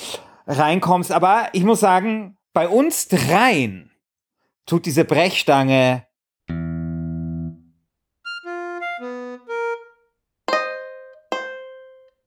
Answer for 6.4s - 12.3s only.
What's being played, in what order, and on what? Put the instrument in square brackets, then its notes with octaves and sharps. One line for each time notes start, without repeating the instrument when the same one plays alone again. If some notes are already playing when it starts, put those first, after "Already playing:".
[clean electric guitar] E2
[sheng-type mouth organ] F6
F4
F5
B3
A#4
[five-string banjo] C5 D#5
C5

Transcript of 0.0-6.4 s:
reinkommst. Aber ich muss sagen, bei uns dreien tut diese Brechstange